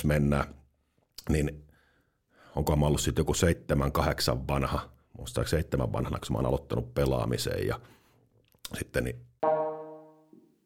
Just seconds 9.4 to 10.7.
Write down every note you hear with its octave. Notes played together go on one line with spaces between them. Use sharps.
D#3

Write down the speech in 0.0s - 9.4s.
mennään, niin onko mä ollut sitten joku seitsemän, kahdeksan vanha, muistaakseni seitsemän vanhana, kun mä oon aloittanut pelaamiseen ja sitten niin